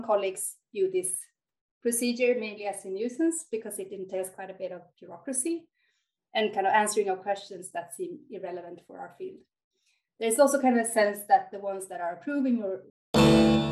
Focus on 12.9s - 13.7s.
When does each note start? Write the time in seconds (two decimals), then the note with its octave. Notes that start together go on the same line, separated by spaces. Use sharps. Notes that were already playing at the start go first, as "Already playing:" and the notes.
13.15 D2 E3 A3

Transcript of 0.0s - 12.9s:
colleagues view this procedure mainly as a nuisance because it entails quite a bit of bureaucracy and kind of answering our questions that seem irrelevant for our field. There's also kind of a sense that the ones that are approving or